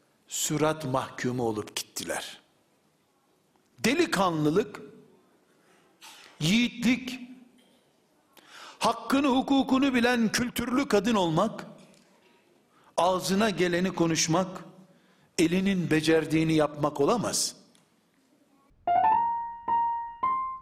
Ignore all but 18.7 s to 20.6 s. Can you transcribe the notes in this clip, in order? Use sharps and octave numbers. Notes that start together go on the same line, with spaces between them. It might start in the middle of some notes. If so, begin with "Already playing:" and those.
F5
F#5
A5
A#5
A#5
C6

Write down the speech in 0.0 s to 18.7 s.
sürat mahkumu olup gittiler. Delikanlılık, yiğitlik, hakkını hukukunu bilen kültürlü kadın olmak, ağzına geleni konuşmak, elinin becerdiğini yapmak olamaz.